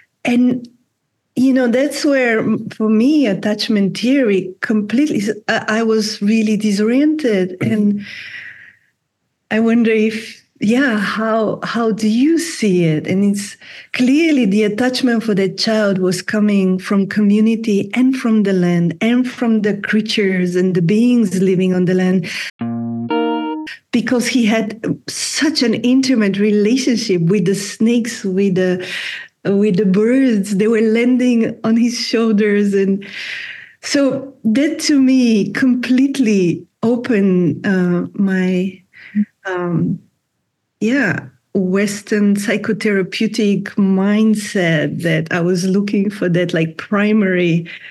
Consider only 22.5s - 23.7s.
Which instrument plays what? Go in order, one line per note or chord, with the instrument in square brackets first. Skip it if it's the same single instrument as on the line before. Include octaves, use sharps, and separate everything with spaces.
[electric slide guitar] A#2
[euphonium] A#3 [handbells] D#4 [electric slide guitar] A#4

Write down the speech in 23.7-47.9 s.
because he had um, such an intimate relationship with the snakes with the with the birds. They were landing on his shoulders. And so that to me completely opened uh, my, um, yeah, Western psychotherapeutic mindset that I was looking for that like primary